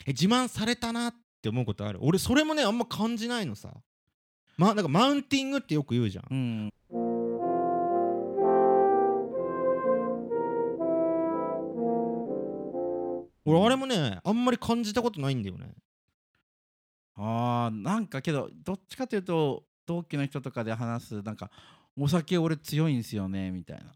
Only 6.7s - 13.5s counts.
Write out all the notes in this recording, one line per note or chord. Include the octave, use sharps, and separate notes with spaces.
A#2 F3 A#3
F2 C3 E3 F4
A#2 G3 C4
A2 F3 A3 C4 G4
E2 C3 E3 A#3
F2 C3 E3 C5
F2 D3 F3 A#3
E2 C3 F3 A#4
F2 C3 E3 E4
G2 E3 A3 C4
F2 E3 A#3
E2 D3 G3 C4
F2 D3 F3 C4